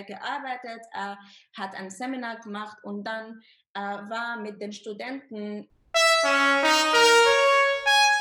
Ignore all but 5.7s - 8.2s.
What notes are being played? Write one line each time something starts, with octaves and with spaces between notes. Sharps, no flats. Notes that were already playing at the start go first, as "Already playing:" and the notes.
E5
C#4
D#4
A#4
C#5
G#5